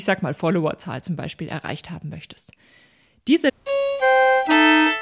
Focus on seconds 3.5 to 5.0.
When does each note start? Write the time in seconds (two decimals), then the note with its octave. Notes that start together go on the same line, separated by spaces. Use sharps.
3.66 C#5
4.01 C5 G5
4.48 D#4 A4 E5